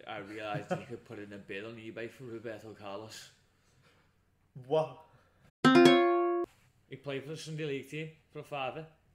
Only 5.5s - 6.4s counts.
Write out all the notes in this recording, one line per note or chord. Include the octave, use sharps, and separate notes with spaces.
C4
F4
C#5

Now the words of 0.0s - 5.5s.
I realised he could put in a bid on eBay for Roberto Carlos. What?